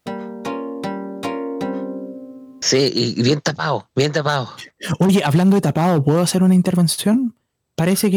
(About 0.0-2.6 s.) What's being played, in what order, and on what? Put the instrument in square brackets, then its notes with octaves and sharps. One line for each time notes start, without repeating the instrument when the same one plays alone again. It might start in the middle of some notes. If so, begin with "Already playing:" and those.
[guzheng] G3 [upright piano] A#3
[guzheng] C#4 F4 A#4
G3
C#4 F4 A#4
[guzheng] G3 [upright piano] C4